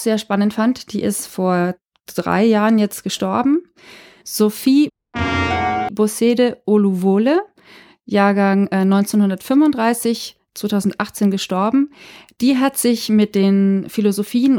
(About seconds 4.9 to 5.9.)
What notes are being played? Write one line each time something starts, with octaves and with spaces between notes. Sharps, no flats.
F1 B1 F#2 A#3
A2 G#3 F#5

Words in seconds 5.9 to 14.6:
Bossede Oluvole, Jahrgang äh, 1935, 2018 gestorben. Die hat sich mit den Philosophien